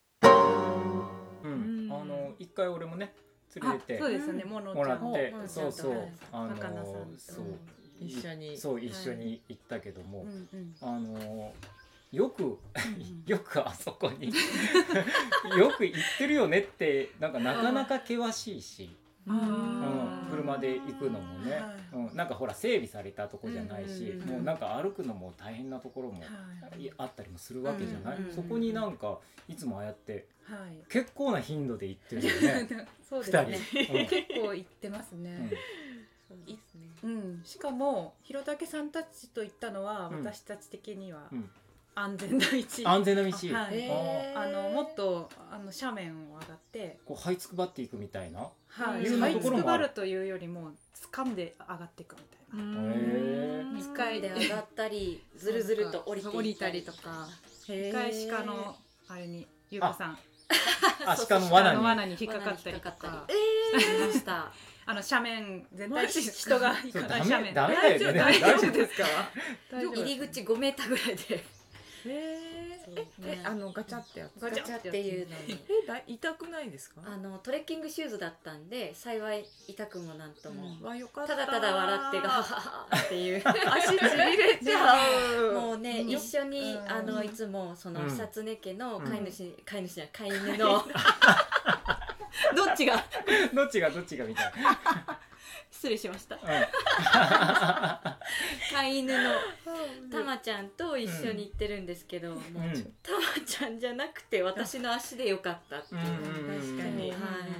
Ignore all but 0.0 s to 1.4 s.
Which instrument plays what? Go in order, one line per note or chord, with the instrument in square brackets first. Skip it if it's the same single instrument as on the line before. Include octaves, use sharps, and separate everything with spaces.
[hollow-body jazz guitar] G2 F#3 A#4 C#5 A#5 C6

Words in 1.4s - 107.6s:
うん、あの一回俺もね連れてそうですね、もらって、そうそう。あのそう。一緒に。そう一緒に行ったけども、あのよくよくあそこによく行ってるよねってなんかなかなか険しいし。うん、車で行くのもね、うん、なんかほら整備されたとこじゃないし、もうなんか歩くのも大変なところもあったりもするわけじゃない、そこになんかいつもああやって、結構な頻度で行ってるよね。そうですね、結構行ってますね、そうですね、うん、しかも弘武さんたちと行ったのは、私たち的には、安全な道安全な道、はい、あのもっとあの斜面を上がって。こう這いつくばっていくみたいな？はい。這いつくばるというよりも掴んで上がっていくみたいな。一回で上がったりずるずると降りて降り。たりとか一回鹿のあれに優子さん。あ鹿の罠に。罠に引っかかったりとか。ええー、ました。あの斜面全体人が行かない。斜面大丈夫。大丈夫。ですか？入り口5メーターぐらいで へえあのガチャってやつ？ガチャっていうのにえだ痛くないですか？あのトレッキングシューズだったんで幸い痛くもなんとも、うん、よかた。だただ笑ってガハハっていう。足ちびれちゃう。もうね、一緒にあのいつもその久常家の飼い主、飼い主じゃ 飼い犬の。どっちが？どっちが？どっちがみたいな失礼しました、飼い犬のたまちゃんと一緒に行ってるんですけど、もうたまちゃんじゃなくて私の足でよかったっていう、確かに、は